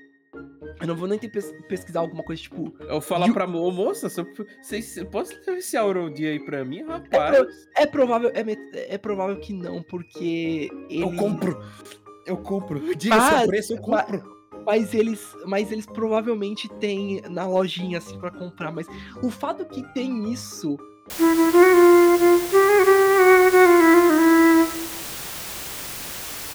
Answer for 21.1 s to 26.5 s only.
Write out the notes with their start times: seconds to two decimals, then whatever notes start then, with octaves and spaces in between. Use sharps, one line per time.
21.19 E4
21.37 E4
21.52 F4
21.63 F#4
21.73 F4
22.19 F4
22.52 G4
22.69 G#4
22.79 F#4
22.85 G4
23.19 F#4
23.52 F#4
23.66 F4
23.80 E4
23.94 F4
24.10 D#4
24.18 E4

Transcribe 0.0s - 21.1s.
Eu não vou nem tentar pesquisar alguma coisa tipo. Eu falar you... pra moça, você posso levar esse Aurodi aí pra mim, rapaz? É, pro, é provável, é, é, provável que não, porque. Ele... Eu compro! Eu compro! Diga ah, seu preço, eu compro! Mas eles, mas eles provavelmente têm na lojinha assim para comprar. Mas o fato que tem isso.